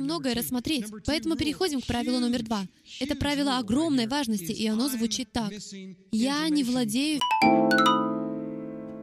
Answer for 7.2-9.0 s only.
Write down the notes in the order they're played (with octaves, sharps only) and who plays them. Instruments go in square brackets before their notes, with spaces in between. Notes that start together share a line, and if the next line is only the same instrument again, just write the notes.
[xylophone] B5
A5
[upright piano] D#3 A3 C4 E4 [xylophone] G5
[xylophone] F#6
E6
B5 D#6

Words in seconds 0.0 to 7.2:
многое рассмотреть, поэтому переходим к правилу номер два. Это правило огромной важности, и оно звучит так. «Я не владею